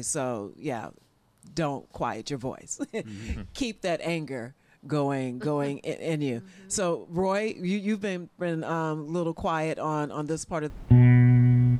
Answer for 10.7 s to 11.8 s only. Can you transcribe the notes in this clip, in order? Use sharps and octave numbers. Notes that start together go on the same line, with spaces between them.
B2